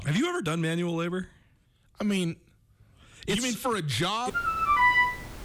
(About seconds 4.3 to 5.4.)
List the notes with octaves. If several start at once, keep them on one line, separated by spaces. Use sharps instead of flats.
F6
E6
E6
D6
B5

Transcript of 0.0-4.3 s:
Have you ever done manual labor? I mean you mean for a job?